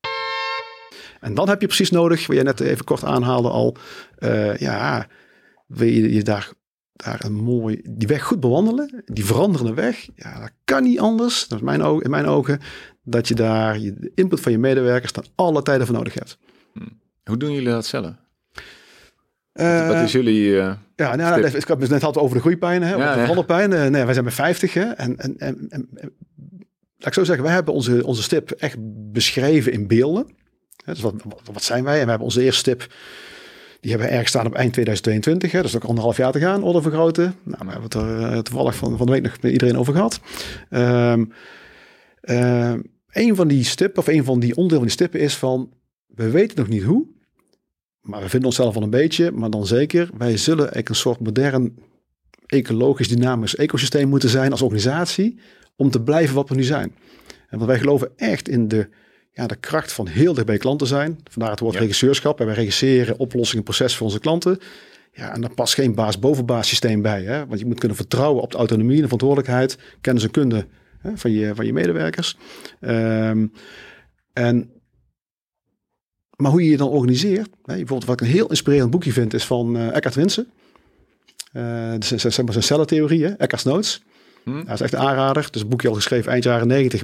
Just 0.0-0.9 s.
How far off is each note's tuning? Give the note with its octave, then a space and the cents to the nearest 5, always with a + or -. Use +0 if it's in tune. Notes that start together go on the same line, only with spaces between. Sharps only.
A4 +45 C5 +35